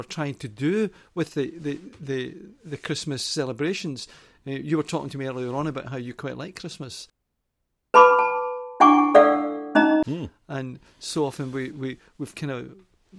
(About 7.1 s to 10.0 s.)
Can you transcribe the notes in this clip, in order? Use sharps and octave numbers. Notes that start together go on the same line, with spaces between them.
B4 A5 B5 D6
A5
D4 E4 F#5 G#5 C#6 D6
A4 D5 F5 F#5 E6
C#4 D#4 D#5 A#5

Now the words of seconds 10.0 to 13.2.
mm. and so often we, we we've kind of